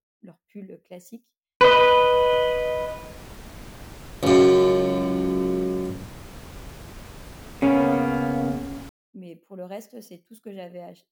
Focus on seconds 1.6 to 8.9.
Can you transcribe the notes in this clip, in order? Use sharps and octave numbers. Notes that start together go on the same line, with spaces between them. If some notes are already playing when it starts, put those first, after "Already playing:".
B4 D#5
C#2 F#2
C#3 A#3 B3 C#4